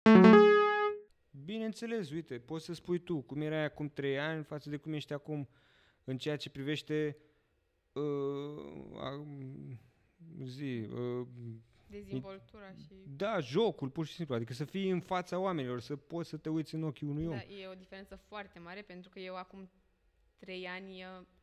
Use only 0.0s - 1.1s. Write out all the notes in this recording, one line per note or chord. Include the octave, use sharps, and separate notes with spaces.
A3
F#3
A3
G#4